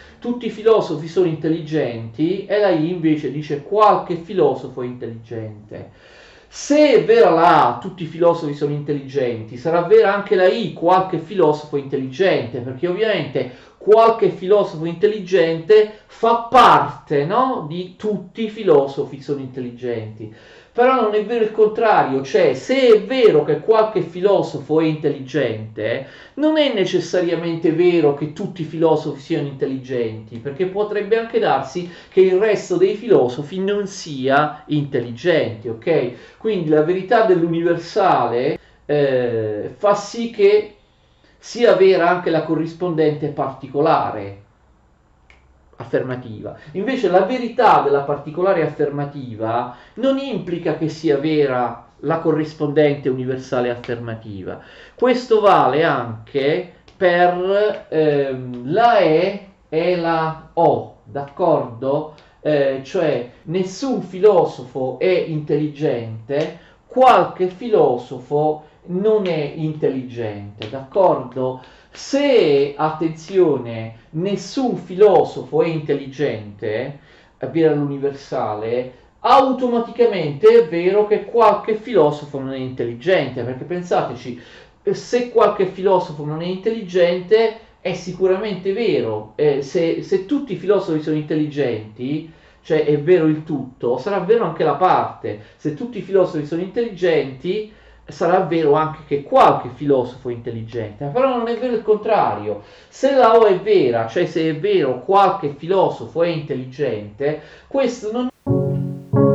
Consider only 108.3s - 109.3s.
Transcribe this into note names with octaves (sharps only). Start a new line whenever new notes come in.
C#3 F#3 C#4
C#3 G#3 C#4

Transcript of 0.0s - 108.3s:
Tutti i filosofi sono intelligenti e la I invece dice qualche filosofo è intelligente. Se è vera la A, tutti i filosofi sono intelligenti, sarà vera anche la I, qualche filosofo intelligente, perché ovviamente qualche filosofo intelligente fa parte no, di tutti i filosofi sono intelligenti. Però non è vero il contrario, cioè se è vero che qualche filosofo è intelligente, non è necessariamente vero che tutti i filosofi siano intelligenti, perché potrebbe anche darsi che il resto dei filosofi non sia intelligente, ok? Quindi la verità dell'universale eh, fa sì che sia vera anche la corrispondente particolare affermativa. Invece la verità della particolare affermativa non implica che sia vera la corrispondente universale affermativa. Questo vale anche per ehm, la E e la O, d'accordo? Eh, cioè nessun filosofo è intelligente, qualche filosofo non è intelligente, d'accordo? Se, attenzione, nessun filosofo è intelligente, avviene all'universale, automaticamente è vero che qualche filosofo non è intelligente, perché pensateci, se qualche filosofo non è intelligente, è sicuramente vero, eh, se, se tutti i filosofi sono intelligenti, cioè è vero il tutto, sarà vero anche la parte, se tutti i filosofi sono intelligenti, sarà vero anche che qualche filosofo è intelligente, però non è vero il contrario. Se la O è vera, cioè se è vero qualche filosofo è intelligente, questo non